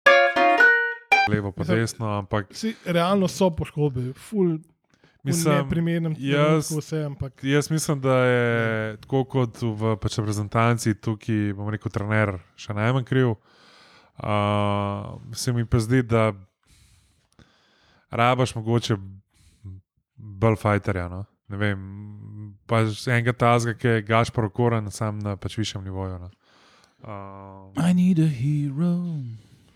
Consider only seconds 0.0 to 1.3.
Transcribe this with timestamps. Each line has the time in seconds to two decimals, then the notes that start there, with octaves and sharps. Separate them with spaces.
0.06 F4 C#5 F5 D6
0.36 C#4 D#4 F4
0.58 A#4 F#6
1.12 G5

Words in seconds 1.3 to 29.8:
levo, pa desno, ampak Vsi, realno so poškodbe, ful, mislim, neprimernem jaz- vse, ampak Jaz mislim, da je tako kot v pač reprezentanci, tukaj bom rekel, trener še najmanj kriv. Uh, se mi pa zdi, da rabaš mogoče bolj fajterja. No? Ne vem, pač enega tazga, ki je Gašpor okoren, sam na pač višjem nivoju. No? Uh, I need a hero.